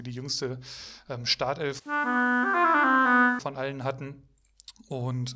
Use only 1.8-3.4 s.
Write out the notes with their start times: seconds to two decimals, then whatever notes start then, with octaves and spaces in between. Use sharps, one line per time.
1.88 D4
2.05 B3
2.44 G4
2.54 F4
2.64 E4
2.75 D4
2.84 C4
3.06 B3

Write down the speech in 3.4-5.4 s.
von allen hatten. Und